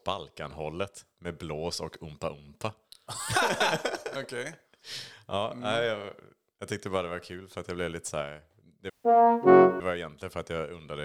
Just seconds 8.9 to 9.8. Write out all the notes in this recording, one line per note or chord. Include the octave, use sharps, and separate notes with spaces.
A#3
F#2 C#3 F#3 A#3 E4 F#4